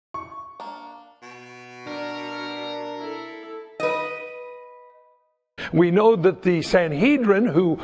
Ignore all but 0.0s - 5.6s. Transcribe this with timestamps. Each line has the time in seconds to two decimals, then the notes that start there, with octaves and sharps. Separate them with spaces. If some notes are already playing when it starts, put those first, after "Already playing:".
0.14 C#6
0.60 A#3 D4
1.22 B2
1.87 D4 A#4
2.99 E4 A4
3.80 B4 D#5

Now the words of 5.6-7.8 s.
We know that the Sanhedrin, who